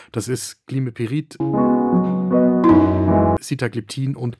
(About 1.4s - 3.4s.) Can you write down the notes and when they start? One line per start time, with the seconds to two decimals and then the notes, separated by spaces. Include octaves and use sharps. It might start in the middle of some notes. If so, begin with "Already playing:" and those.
Already playing: C#3 E4
1.53 G#3 B3 F#4
1.92 F#3
2.30 B3 F#4 B4 D#5
2.64 E4
2.69 F#2 D#4
3.08 E3 G#3